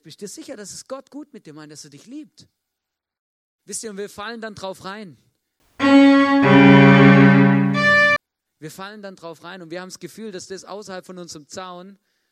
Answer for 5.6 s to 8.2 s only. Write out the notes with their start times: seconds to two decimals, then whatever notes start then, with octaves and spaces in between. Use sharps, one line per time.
5.80 C#4
6.42 C#3 G3
7.75 D5